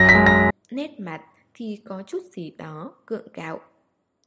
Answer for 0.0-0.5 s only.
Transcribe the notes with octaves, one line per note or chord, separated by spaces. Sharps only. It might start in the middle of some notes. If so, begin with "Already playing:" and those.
Already playing: F#2 A#6
B6
G#3
A#6